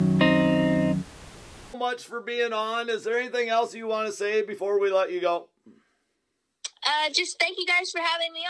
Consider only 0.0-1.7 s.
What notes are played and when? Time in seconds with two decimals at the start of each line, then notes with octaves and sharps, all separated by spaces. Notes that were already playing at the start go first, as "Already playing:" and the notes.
Already playing: F#2 D#3 F#3
0.21 C4 D#4